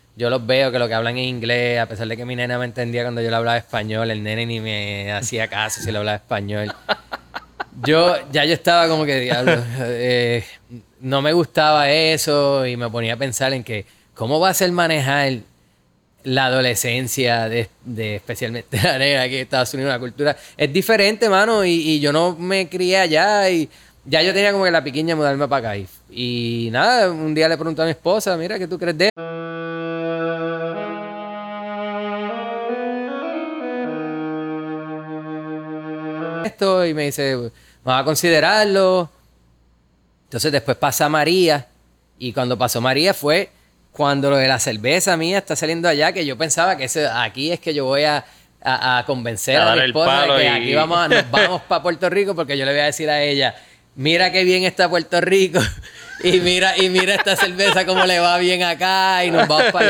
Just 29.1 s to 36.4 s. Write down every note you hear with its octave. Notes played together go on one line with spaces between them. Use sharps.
E3
G#3
A#3
B3
C#4
E4
D#4
B3
D#3
E3